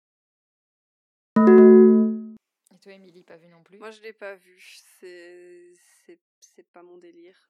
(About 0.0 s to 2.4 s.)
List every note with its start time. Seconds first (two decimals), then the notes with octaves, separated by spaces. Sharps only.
1.36 A3
1.47 F#4
1.58 A3